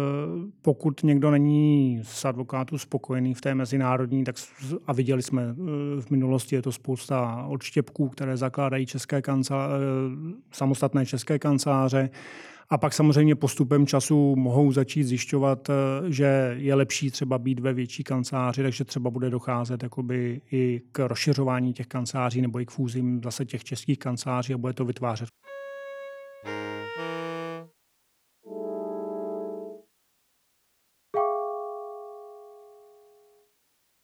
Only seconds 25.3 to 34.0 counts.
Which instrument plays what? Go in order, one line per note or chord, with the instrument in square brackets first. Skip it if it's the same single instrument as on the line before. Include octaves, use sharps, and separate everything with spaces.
[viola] C#5
[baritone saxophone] G#2 [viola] A#4
[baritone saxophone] E3
[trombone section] G3 A3 D#4 E4 G#4 A4
[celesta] G#4 E5 F5 G5 C#6 D6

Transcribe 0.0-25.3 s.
pokud někdo není s advokátu spokojený v té mezinárodní, tak a viděli jsme e, v minulosti, je to spousta odštěpků, které zakládají české kanceláře, samostatné české kanceláře, a pak samozřejmě postupem času mohou začít zjišťovat, eh, že je lepší třeba být ve větší kanceláři, takže třeba bude docházet jakoby i k rozšiřování těch kanceláří nebo i k fúzím zase těch českých kanceláří a bude to vytvářet